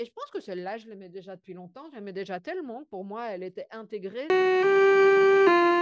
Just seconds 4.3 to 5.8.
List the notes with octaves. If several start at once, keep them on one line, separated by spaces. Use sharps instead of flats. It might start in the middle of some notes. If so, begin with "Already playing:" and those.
Already playing: F#4
G4
F4